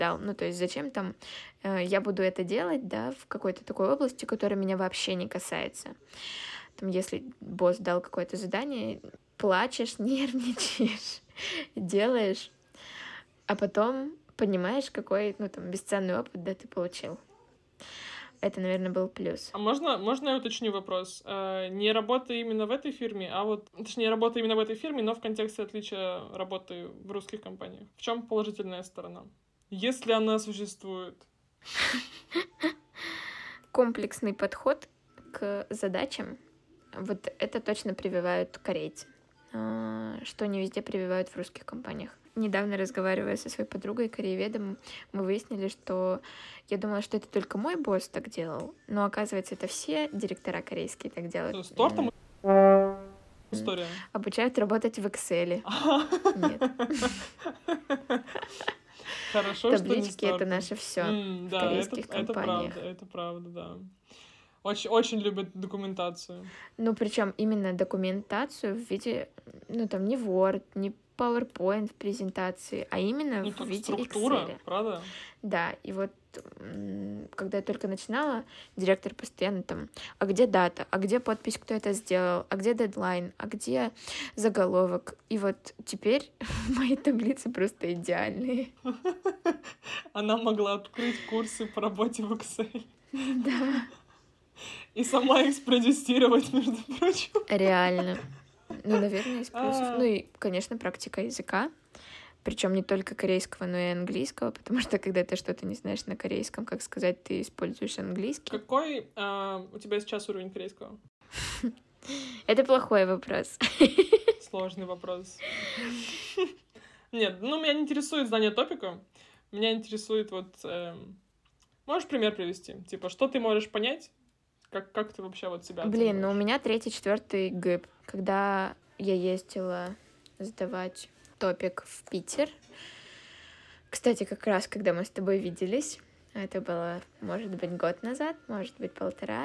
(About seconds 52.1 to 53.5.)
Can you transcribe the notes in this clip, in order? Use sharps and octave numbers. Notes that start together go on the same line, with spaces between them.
G3